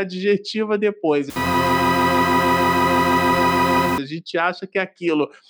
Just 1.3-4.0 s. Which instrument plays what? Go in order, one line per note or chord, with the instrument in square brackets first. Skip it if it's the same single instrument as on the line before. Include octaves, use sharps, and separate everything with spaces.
[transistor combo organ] F2 C3 B5 D#6